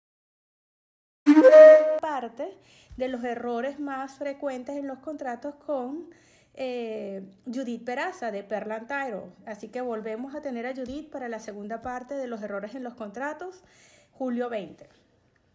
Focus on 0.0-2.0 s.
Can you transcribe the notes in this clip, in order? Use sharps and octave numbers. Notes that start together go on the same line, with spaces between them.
D4
D#4
C5
D#5